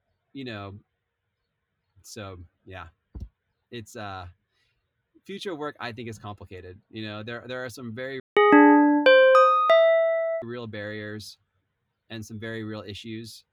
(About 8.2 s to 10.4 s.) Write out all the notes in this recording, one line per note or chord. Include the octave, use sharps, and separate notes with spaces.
G#4
D4
C5
D#6
E5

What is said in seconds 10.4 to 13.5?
real barriers and some very real issues.